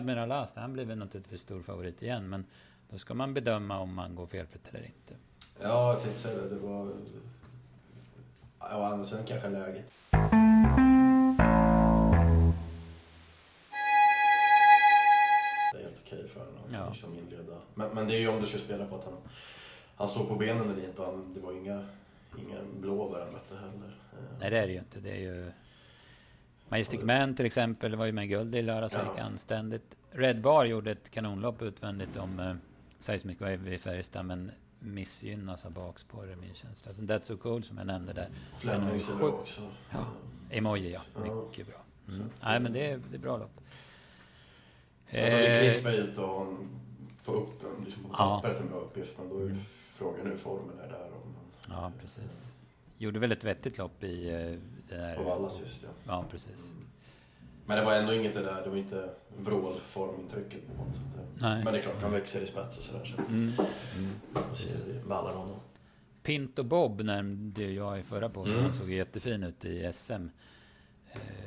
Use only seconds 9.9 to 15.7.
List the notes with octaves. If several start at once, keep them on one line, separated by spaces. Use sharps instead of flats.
G#1
A3
C2
C4
A1
E2
G#5 B6